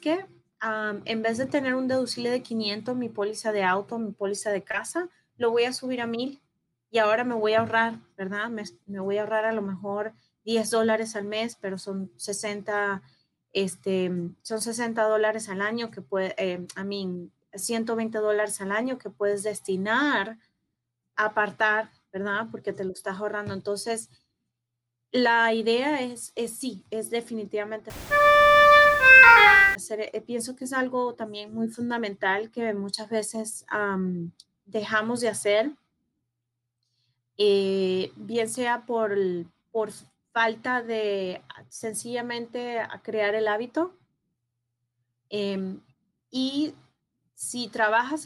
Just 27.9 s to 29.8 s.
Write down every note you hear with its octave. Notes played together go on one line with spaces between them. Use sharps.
D5
C5
A#4
G#4
G4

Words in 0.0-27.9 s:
qué? en vez de tener un deducible de 500, mi póliza de auto, mi póliza de casa, lo voy a subir a 1000 y ahora me voy a ahorrar, ¿verdad? Me, voy a ahorrar a lo mejor 10 dólares al mes, pero son 60, este, son 60 dólares al año que puede, a mí, 120 dólares al año que puedes destinar, a apartar, ¿verdad? Porque te lo estás ahorrando. Entonces, la idea es, es sí, es definitivamente